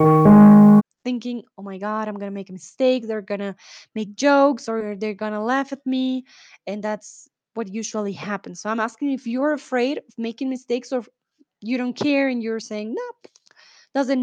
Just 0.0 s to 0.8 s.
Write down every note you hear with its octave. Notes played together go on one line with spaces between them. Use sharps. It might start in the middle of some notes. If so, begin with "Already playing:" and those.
Already playing: D#3 C#6
G#3